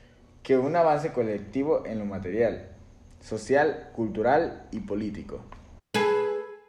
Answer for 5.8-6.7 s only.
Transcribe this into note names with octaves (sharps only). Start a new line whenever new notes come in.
G#4 A4 B4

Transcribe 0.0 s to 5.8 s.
que un avance colectivo en lo material, social, cultural y político.